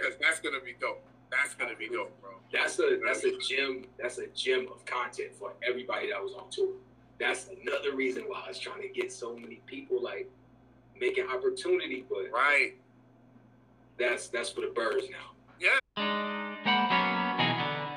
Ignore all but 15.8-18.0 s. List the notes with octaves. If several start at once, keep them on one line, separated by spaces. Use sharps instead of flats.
G#3 D4 D#4
G#3 A#3 C5 F#5 A#5 B5
F#3 A#3 B3 C#4 C#5
B2 E3 D#4 F#4 G#4
D3 B3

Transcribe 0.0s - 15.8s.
because that's gonna be dope. That's gonna be dope, bro. That's a that's a gem. That's a gem of content for everybody that was on tour. That's another reason why I was trying to get so many people like making opportunity. But Right. that's that's for the birds now. Yeah.